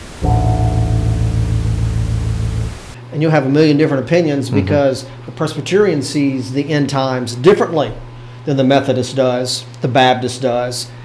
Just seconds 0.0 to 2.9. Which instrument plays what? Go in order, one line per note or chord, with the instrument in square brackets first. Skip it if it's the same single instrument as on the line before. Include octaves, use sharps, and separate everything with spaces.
[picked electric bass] D#1 A1 D3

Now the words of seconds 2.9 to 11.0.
and you'll have a million different opinions because the Presbyterian sees the end times differently than the Methodist does, the Baptist does.